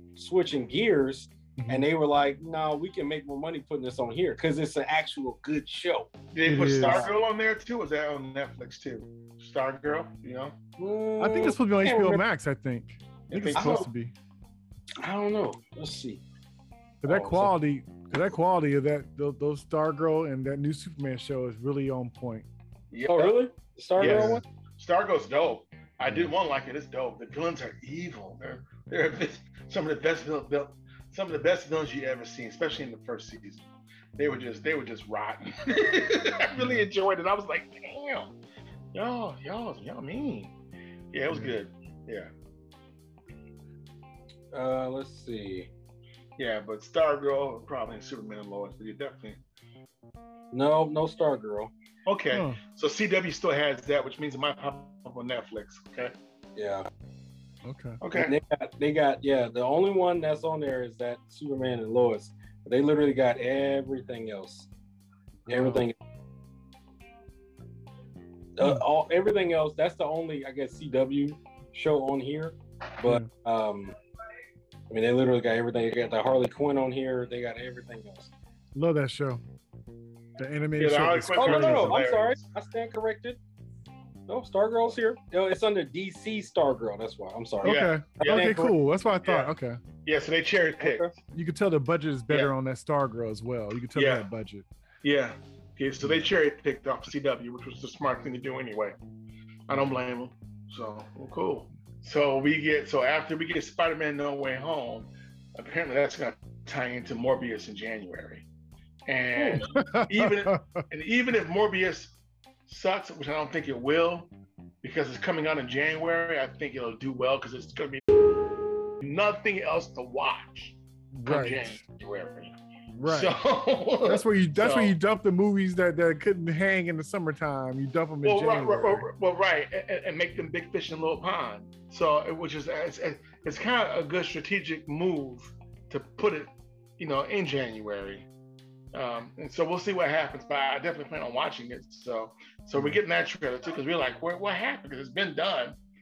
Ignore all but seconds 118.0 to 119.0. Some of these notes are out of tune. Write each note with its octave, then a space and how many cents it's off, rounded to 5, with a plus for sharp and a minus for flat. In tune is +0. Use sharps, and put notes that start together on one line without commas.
G#4 +10